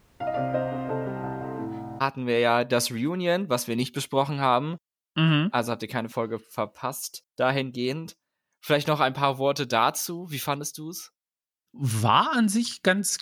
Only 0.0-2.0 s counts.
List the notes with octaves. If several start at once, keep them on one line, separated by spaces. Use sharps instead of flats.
C2 F5
D#5
C3 D5 F5
C4 C5 D#5
C4
C3 A4 C5
G3
C2
C2
A2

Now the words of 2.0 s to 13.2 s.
hatten wir ja das Reunion, was wir nicht besprochen haben. Mhm. Also habt ihr keine Folge verpasst dahingehend. Vielleicht noch ein paar Worte dazu. Wie fandest du es? War an sich ganz